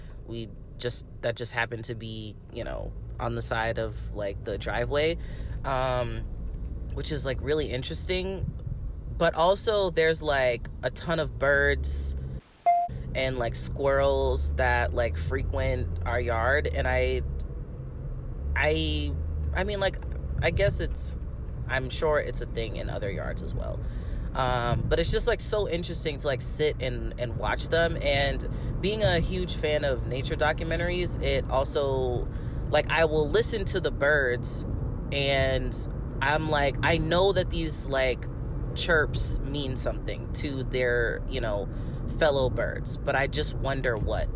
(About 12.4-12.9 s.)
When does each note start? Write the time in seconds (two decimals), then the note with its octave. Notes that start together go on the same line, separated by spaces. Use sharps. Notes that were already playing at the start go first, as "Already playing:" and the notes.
12.66 F5